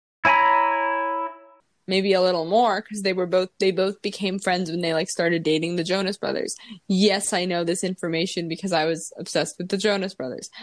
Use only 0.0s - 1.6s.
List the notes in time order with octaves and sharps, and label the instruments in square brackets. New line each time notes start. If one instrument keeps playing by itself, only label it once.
[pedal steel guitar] E4 C#5 G#5 A#5 B5